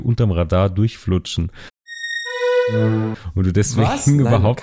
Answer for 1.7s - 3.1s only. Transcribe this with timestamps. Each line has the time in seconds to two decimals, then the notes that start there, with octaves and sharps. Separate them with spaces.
1.84 A#6
2.24 B4
2.67 A2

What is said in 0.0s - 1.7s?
unterm Radar durchflutschen